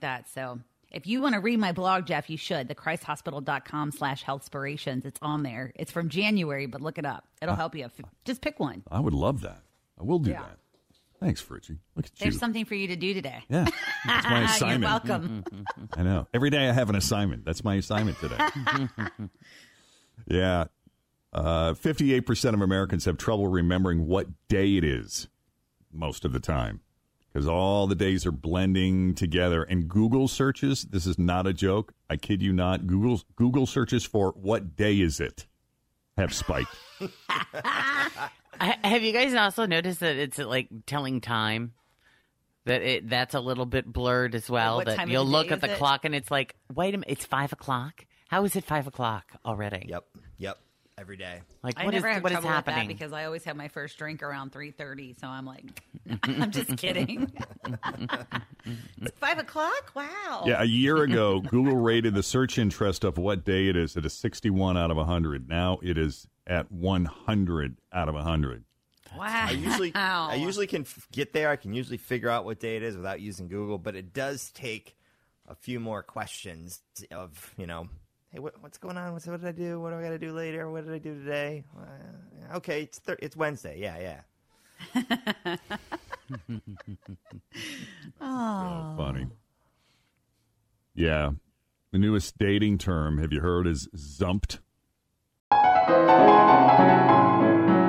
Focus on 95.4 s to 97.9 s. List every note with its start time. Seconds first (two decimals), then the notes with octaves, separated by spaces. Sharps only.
95.52 G#5
95.64 F#5
95.75 E5
95.88 E3 C5 D#5
96.08 F#5 A5
96.19 G#3 C#4 E4
96.28 G#5 C6
96.48 C3 F#5 A5
96.68 E5 G#5
96.78 F#3 C#4 E4
96.88 F#5 A5
97.08 A2 G#5 C6
97.38 E3 A3 C#4 E4
97.68 F#3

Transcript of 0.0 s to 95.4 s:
that so if you want to read my blog, Jeff, you should. Thechristhospital.com slash healthspirations. It's on there. It's from January, but look it up. It'll help you. Just pick one. I would love that. I will do Yeah. that. Thanks, Fritchie. Look at There's you. something for you to do today. yeah, that's my assignment. You're welcome. I know. Every day I have an assignment. That's my assignment today. yeah. Uh, 58% of Americans have trouble remembering what day it is most of the time because all the days are blending together. And Google searches, this is not a joke. I kid you not. Google, Google searches for what day is it have spiked. I- Have you guys also noticed that it's like telling time? That it that's a little bit blurred as well. what that time you'll the look day at the it? clock and it's like, wait a minute, it's five o'clock. How is it five o'clock already? Yep. Yep. Every day. Like I what is never have what is trouble with that happening? because I always have my first drink around 3.30. So I'm like, I'm just kidding. it's 5 o'clock? Wow. Yeah, a year ago, Google rated the search interest of what day it is at a 61 out of 100. Now it is at 100 out of 100. Wow. I usually I usually can f- get there. I can usually figure out what day it is without using Google, but it does take a few more questions of you know, hey, what, what's going on? What's, what did I do? What do I got to do later? What did I do today? Uh, okay, it's thir- it's Wednesday. Yeah, yeah. Oh. Funny. Yeah. The newest dating term, have you heard, is zumped,